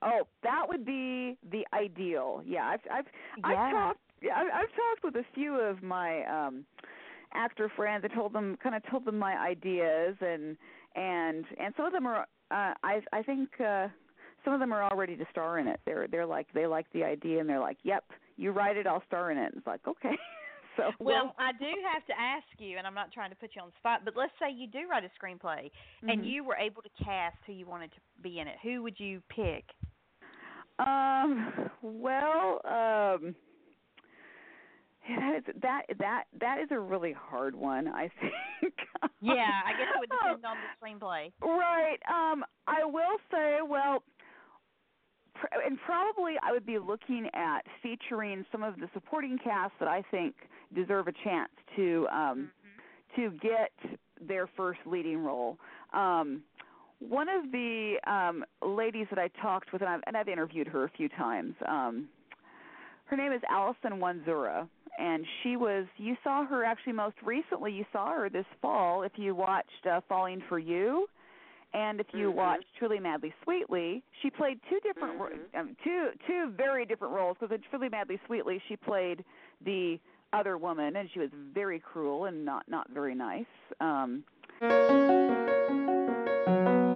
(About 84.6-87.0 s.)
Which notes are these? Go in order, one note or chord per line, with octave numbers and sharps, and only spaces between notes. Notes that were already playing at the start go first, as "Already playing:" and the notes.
Already playing: A#3
C#5
C#4
F#4
A#3
C#5
C#4
F#4
A#3
C#5
F#3
B3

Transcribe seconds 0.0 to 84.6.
Oh, that would be the ideal. Yeah, I've I've yeah. I've talked yeah, I've, I've talked with a few of my um actor friends. I told them kind of told them my ideas and and and some of them are uh I I think uh some of them are all ready to star in it. They're they're like they like the idea and they're like, "Yep, you write it, I'll star in it." It's like, "Okay." so Well, I do have to ask you and I'm not trying to put you on the spot, but let's say you do write a screenplay mm-hmm. and you were able to cast who you wanted to be in it. Who would you pick? Um well, um that is that that that is a really hard one, I think. yeah, I guess it would depend on the screenplay. Right. Um I will say, well, pr- and probably I would be looking at featuring some of the supporting cast that I think deserve a chance to um mm-hmm. to get their first leading role. Um one of the um ladies that I talked with and I've and I've interviewed her a few times. Um her name is Allison Wandzura and she was you saw her actually most recently you saw her this fall if you watched uh, falling for you And if you mm-hmm. watch Truly Madly Sweetly, she played two different mm-hmm. um, two two very different roles because in Truly Madly Sweetly she played the other woman and she was very cruel and not not very nice. Um